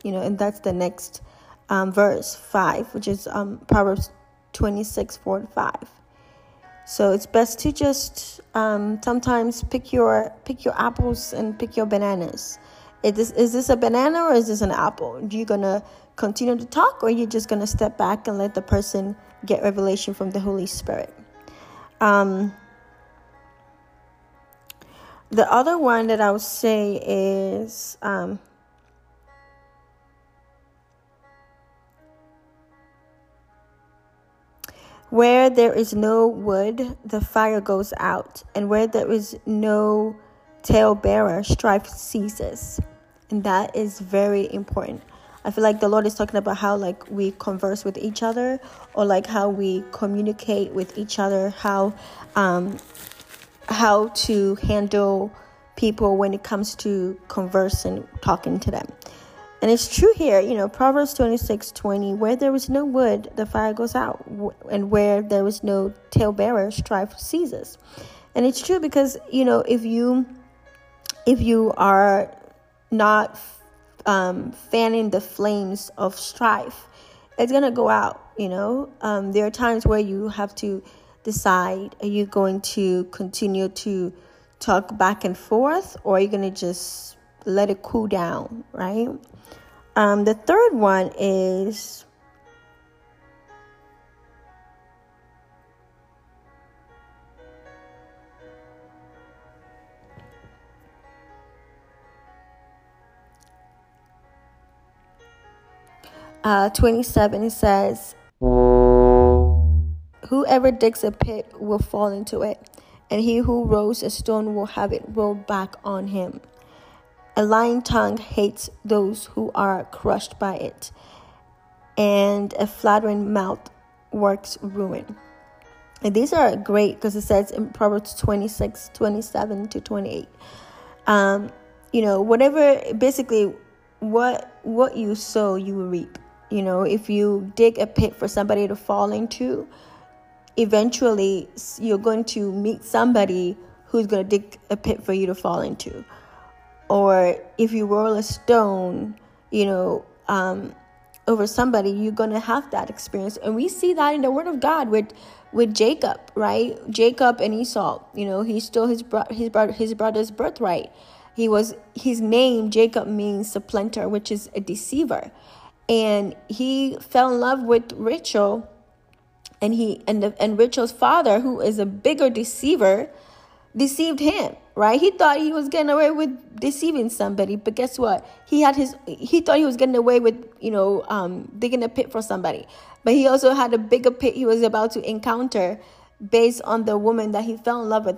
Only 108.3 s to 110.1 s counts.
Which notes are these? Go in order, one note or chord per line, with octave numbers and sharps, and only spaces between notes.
F1 B2
D#2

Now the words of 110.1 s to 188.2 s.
Whoever digs a pit will fall into it, and he who rolls a stone will have it rolled back on him. A lying tongue hates those who are crushed by it, and a flattering mouth works ruin. And these are great because it says in Proverbs 26, 27 to 28. Um, you know, whatever basically what what you sow, you will reap. You know, if you dig a pit for somebody to fall into, eventually you're going to meet somebody who's going to dig a pit for you to fall into. Or if you roll a stone, you know, um, over somebody, you're gonna have that experience. And we see that in the Word of God with with Jacob, right? Jacob and Esau. You know, he stole his bro- his brother his brother's birthright, He was his name Jacob means supplanter, which is a deceiver. And he fell in love with Rachel and he and the, and Rachel's father, who is a bigger deceiver, deceived him. Right? He thought he was getting away with deceiving somebody, but guess what? He had his. He thought he was getting away with you know um, digging a pit for somebody, but he also had a bigger pit he was about to encounter based on the woman that he fell in love with.